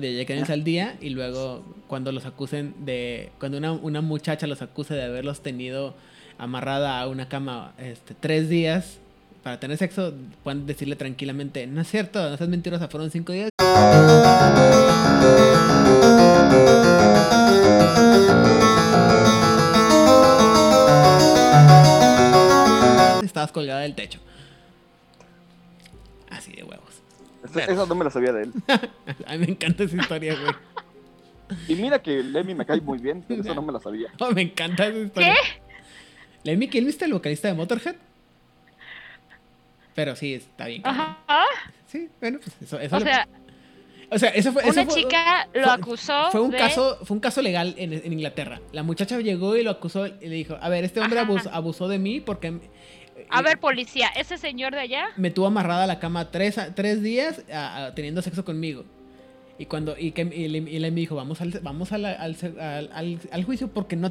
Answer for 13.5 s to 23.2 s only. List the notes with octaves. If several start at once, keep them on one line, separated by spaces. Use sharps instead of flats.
F#3
G#2
D#3
A#3
F#3
C#2
C3
A3
E3
C#2
C3
A3
E3
C#2
C3
A#3
F3
C#2
C3
A#3
F3
G#2
E3
A#3
G3
G#2
E3
A#3
G3
A#1
A2
A3
E3
A#1
A2
A3
E3
E3
A3
D#4
C4
E3
A3
D#4
C4
D3
F#3
D#4
B3
D3
F#3
D#4
B3
B2
F#3
C#4
A3
B2
F#3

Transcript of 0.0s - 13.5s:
De Jack Daniels al día. Y luego, cuando los acusen de. Cuando una, una muchacha los acuse de haberlos tenido amarrada a una cama este, tres días para tener sexo, pueden decirle tranquilamente: No es cierto, no seas mentirosa, fueron cinco días